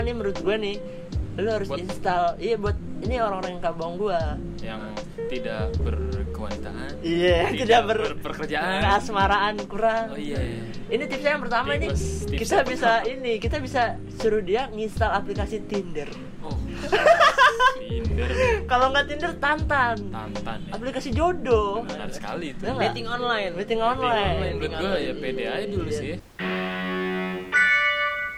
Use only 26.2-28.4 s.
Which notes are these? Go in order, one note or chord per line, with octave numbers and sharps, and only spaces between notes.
F#2 F#3
D5 F#6 B6 C#7